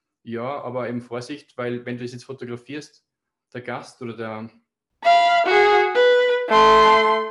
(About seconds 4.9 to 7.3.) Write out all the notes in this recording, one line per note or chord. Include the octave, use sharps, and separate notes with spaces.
F5 B5
F#4 G#4
B4
A3 C6